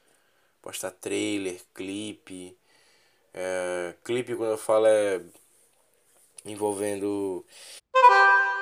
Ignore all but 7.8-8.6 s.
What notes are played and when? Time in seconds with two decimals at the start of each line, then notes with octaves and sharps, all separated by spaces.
7.95 C5
8.02 B4
8.09 G4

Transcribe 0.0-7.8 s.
postar trailer, clipe, é, clipe quando eu falo é envolvendo